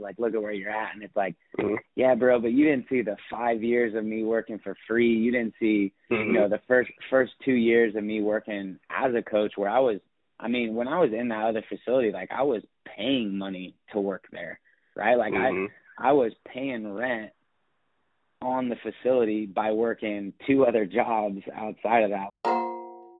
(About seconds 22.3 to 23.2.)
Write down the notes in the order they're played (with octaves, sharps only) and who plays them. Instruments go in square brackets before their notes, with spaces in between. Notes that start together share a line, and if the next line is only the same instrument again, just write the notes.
[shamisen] A#3 C5 [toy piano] F4 F#5